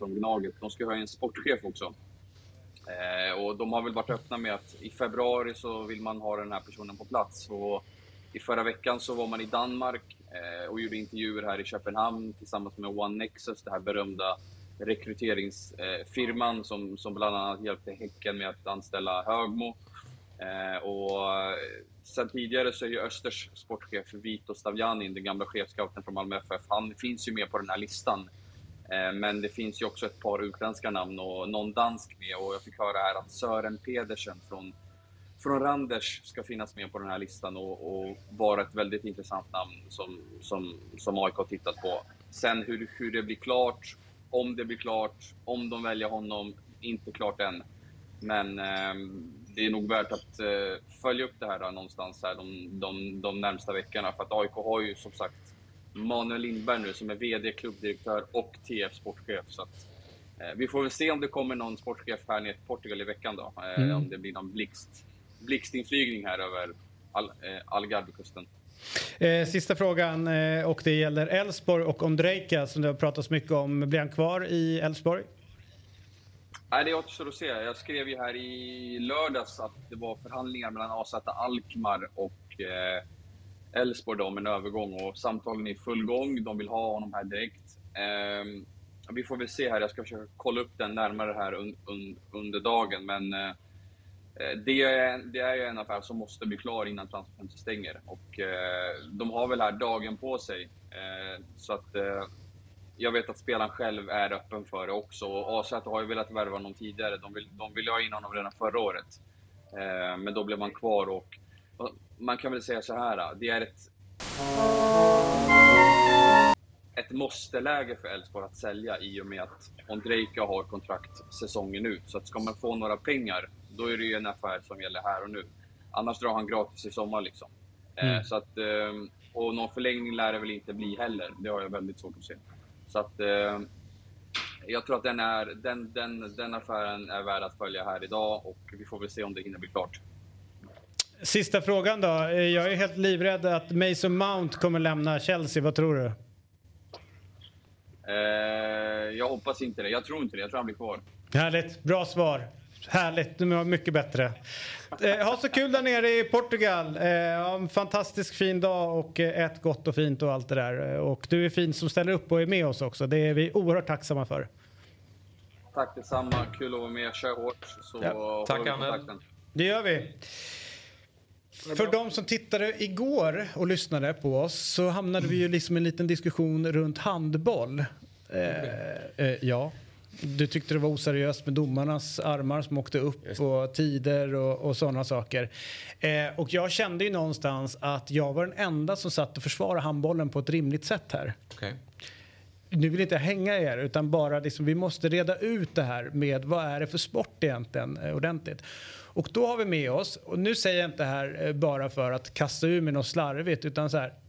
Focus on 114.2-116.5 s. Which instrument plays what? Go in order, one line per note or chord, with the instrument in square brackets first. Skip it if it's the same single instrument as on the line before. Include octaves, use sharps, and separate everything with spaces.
[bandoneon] C#3
A3
A3
E3
C#3
D#2
[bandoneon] C#4 [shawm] C6
[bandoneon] B2
[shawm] A#5
[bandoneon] B2
[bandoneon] C#4 [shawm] A5
[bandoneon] G#3
[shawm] A#5